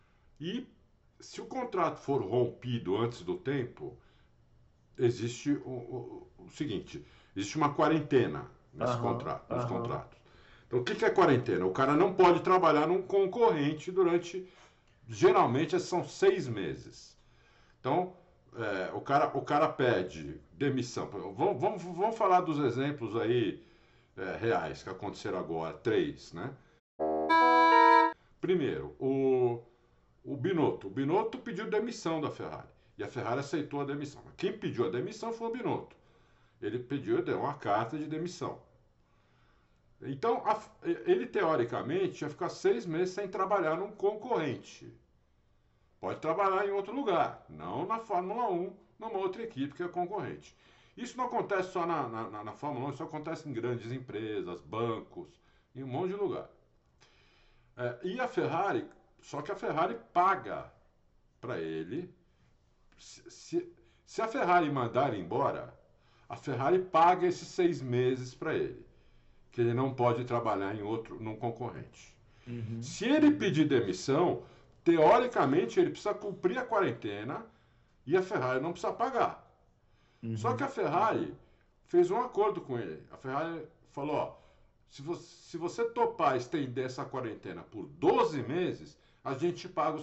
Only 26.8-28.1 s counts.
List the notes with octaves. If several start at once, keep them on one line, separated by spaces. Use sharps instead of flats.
D#2
E4
B3
A#4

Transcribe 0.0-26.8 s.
E se o contrato for rompido antes do tempo, existe o, o, o seguinte: existe uma quarentena nesse uhum, contrato, nos uhum. contratos. Então, o que, que é quarentena? O cara não pode trabalhar num concorrente durante. Geralmente são seis meses. Então, é, o, cara, o cara pede demissão. Vamos, vamos, vamos falar dos exemplos aí é, reais que aconteceram agora, três, né?